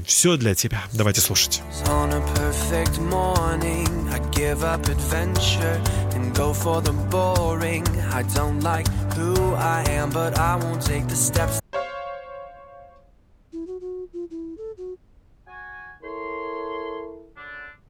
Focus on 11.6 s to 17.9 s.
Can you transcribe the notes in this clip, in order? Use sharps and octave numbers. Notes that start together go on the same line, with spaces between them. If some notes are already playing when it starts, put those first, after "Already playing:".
C5 C#5 F5
E4
F#4
F#4
F4
E4
A4
F#4
F#4 G#5
E4 A4 A#4 C#5 C6
F#2 D3 D4